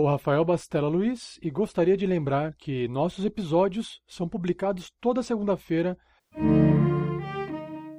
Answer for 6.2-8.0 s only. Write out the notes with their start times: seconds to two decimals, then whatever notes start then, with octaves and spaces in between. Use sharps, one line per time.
6.38 D2 D3 F3 D#4
6.81 F4
7.24 G4
7.52 D#4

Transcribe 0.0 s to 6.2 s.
Rafael Bastela Luiz e gostaria de lembrar que nossos episódios são publicados toda segunda-feira